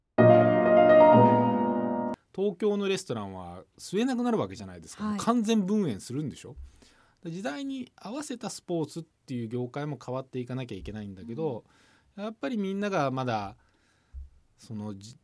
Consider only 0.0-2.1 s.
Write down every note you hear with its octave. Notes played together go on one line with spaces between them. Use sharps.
A#2 F#3 A#3 D#5
F5
D#5
D#5
F5
D#5
A#5
A#2 G#3 B3 A#5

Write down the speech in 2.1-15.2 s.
東京のレストランは吸えなくなるわけじゃないですか、はい、完全分煙するんでしょ？時代に合わせたスポーツっていう業界も変わっていかなきゃいけないんだけど、うん、やっぱりみんながまだその